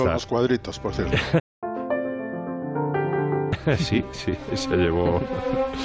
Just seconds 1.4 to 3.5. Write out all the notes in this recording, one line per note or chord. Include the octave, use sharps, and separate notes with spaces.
A3 F4
C4
C4 D5
C4
A3
F3
C4
D3
D3 A#4
D3
G4
F3
G4
D3
C4 G4